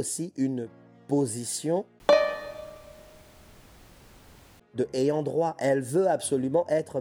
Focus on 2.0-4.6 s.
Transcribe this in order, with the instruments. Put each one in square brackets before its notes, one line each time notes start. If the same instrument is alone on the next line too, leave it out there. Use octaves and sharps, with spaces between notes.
[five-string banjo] D5 D#5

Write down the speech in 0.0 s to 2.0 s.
aussi une position